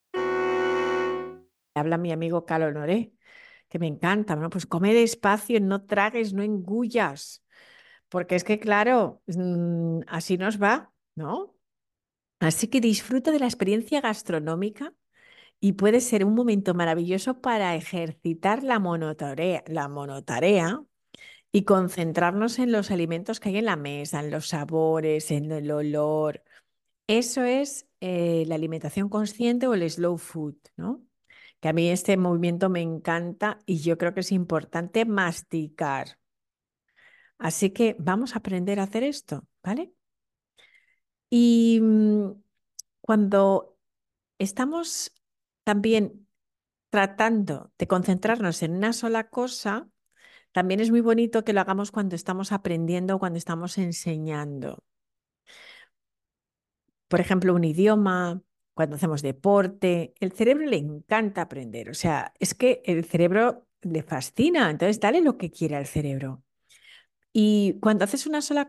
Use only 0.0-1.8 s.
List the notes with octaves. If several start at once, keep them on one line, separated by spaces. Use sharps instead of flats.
E2 C4 F#4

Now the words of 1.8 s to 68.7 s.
habla mi amigo Calo Noré, que me encanta, ¿no? Pues come despacio, no tragues, no engullas, porque es que, claro, mm, así nos va, ¿no? Así que disfruta de la experiencia gastronómica y puede ser un momento maravilloso para ejercitar la monotarea, la monotarea y concentrarnos en los alimentos que hay en la mesa, en los sabores, en el olor. Eso es eh, la alimentación consciente o el slow food, ¿no? Que a mí este movimiento me encanta y yo creo que es importante masticar. Así que vamos a aprender a hacer esto, ¿vale? Y mm, cuando estamos también tratando de concentrarnos en una sola cosa, también es muy bonito que lo hagamos cuando estamos aprendiendo cuando estamos enseñando. Por ejemplo, un idioma, cuando hacemos deporte, el cerebro le encanta aprender, o sea, es que el cerebro le fascina, entonces dale lo que quiera al cerebro. Y cuando haces una sola